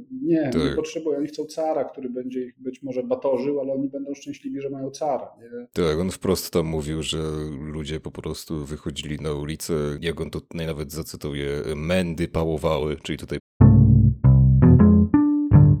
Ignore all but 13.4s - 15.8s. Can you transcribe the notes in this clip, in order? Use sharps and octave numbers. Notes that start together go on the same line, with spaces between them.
C2 G#2 C#3 A3
C2
F1 E2 B2
F2 G#3
D4
D1 G2 D3